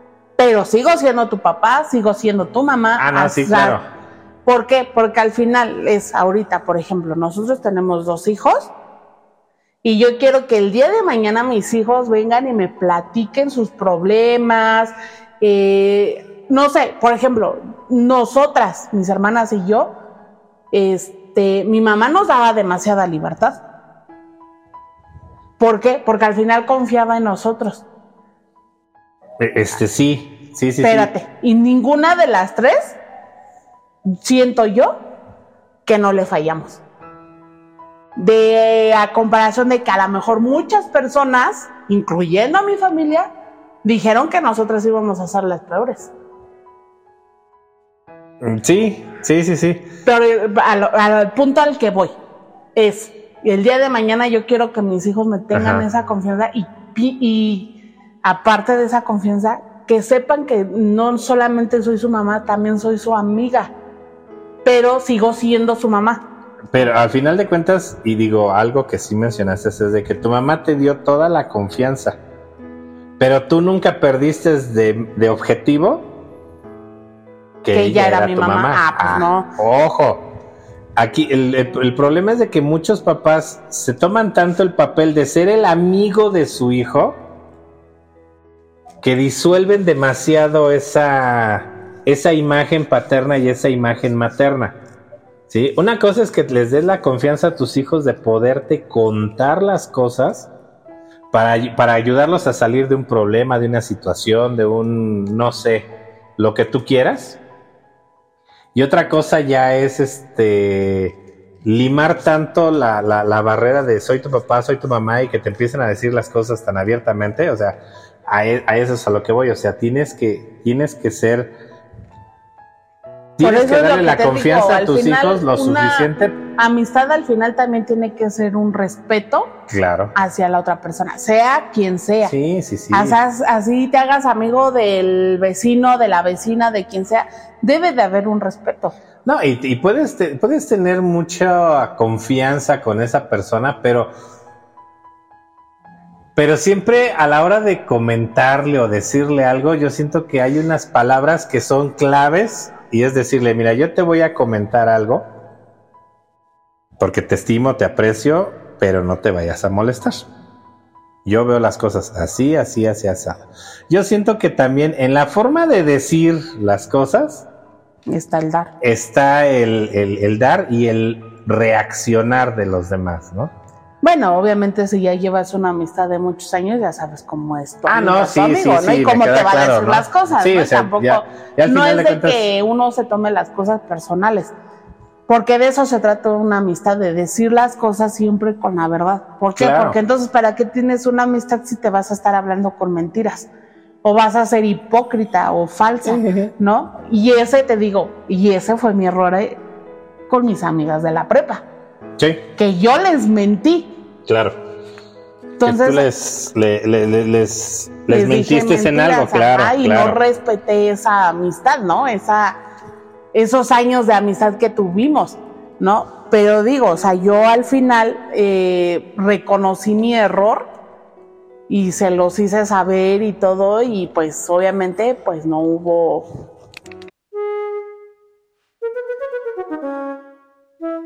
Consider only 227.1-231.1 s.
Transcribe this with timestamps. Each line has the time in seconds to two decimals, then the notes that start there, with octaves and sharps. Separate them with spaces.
227.33 G#4
228.82 A#4
228.95 B4
229.07 B4
229.20 C#5
229.32 B4
229.44 A#4
229.56 F#4
229.70 D#4
229.82 C#4
230.81 E4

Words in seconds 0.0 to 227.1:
pero sigo siendo tu papá, sigo siendo tu mamá. Ah, no, sí, claro. ¿Por qué? Porque al final es ahorita, por ejemplo, nosotros tenemos dos hijos y yo quiero que el día de mañana mis hijos vengan y me platiquen sus problemas. Eh, no sé, por ejemplo, nosotras, mis hermanas y yo, es, este, mi mamá nos daba demasiada libertad. ¿Por qué? Porque al final confiaba en nosotros. E, este sí, sí, sí. Espérate, y ninguna de las tres siento yo que no le fallamos. De a comparación de que a lo mejor muchas personas, incluyendo a mi familia, dijeron que nosotros íbamos a ser las peores. Mm, sí, sí, sí, sí. Pero eh, al, punto al que voy es, el día de mañana yo quiero que mis hijos me tengan esa confianza y, y aparte de esa confianza, que sepan que no solamente soy su mamá, también soy su amiga, pero sigo siendo su mamá. Pero al final de cuentas, y digo algo que sí mencionaste, es de que tu mamá te dio toda la confianza, pero tú nunca perdiste de, objetivo que, ella, era, mi mamá. Ah, pues no. Ojo. Aquí el, el, problema es de que muchos papás se toman tanto el papel de ser el amigo de su hijo que disuelven demasiado esa, esa imagen paterna y esa imagen materna. ¿sí? Una cosa es que les des la confianza a tus hijos de poderte contar las cosas para, para ayudarlos a salir de un problema, de una situación, de un, no sé, lo que tú quieras. Y otra cosa ya es este limar tanto la, la, barrera de soy tu papá, soy tu mamá y que te empiecen a decir las cosas tan abiertamente. O sea, a, e, a eso es a lo que voy. O sea, tienes que, tienes que ser Tienes que darle la confianza a tus hijos lo suficiente. Amistad al final también tiene que ser un respeto claro. hacia la otra persona, sea quien sea. Sí, sí, sí. Así, te hagas amigo del vecino, de la vecina, de quien sea. Debe de haber un respeto. No, y, puedes, puedes tener mucha confianza con esa persona, pero pero siempre a la hora de comentarle o decirle algo, yo siento que hay unas palabras que son claves y es decirle, mira, yo te voy a comentar algo porque te estimo, te aprecio, pero no te vayas a molestar. Yo veo las cosas así, así, así, así. Yo siento que también en la forma de decir las cosas está el dar. Está el, el dar y el reaccionar de los demás, ¿no? Bueno, obviamente si ya llevas una amistad de muchos años, ya sabes cómo es tu, ah, no, sí, amigo, ¿no? y cómo te va a decir las cosas, sí, ¿no? O sea, Tampoco, no es de, que uno se tome las cosas personales, porque de eso se trata una amistad, de decir las cosas siempre con la verdad. ¿Por qué? Porque entonces, ¿para qué tienes una amistad si te vas a estar hablando con mentiras? O vas a ser hipócrita o falsa, ¿no? Y ese, te digo, y ese fue mi error eh, con mis amigas de la prepa. Sí. Que yo les mentí Claro. Entonces, les, les, les, mentiste en algo, claro. y no respeté esa amistad, ¿no? Esa, esos años de amistad que tuvimos, ¿no? Pero digo, o sea, yo al final eh, reconocí mi error y se los hice saber y todo, y pues obviamente, pues no hubo